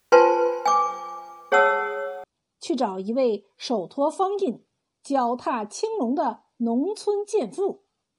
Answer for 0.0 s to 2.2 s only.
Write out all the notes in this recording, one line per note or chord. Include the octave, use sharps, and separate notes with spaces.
F4 B4 C5 G#5 A5 C6
G#5 D6
G#4 C#5 F#5 A5 D#6 E6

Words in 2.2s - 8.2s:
去找一位手托方印。脚踏青龙的农村贱妇，